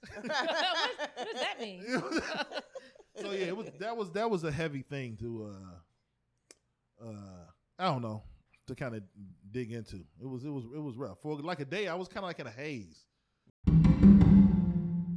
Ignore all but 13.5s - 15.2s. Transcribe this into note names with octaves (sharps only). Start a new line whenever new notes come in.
D#3
F3
G3
F3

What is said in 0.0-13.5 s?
what does that mean? so yeah, it was that was that was a heavy thing to uh uh I don't know to kind of dig into. It was it was it was rough. For like a day, I was kind of like in a haze.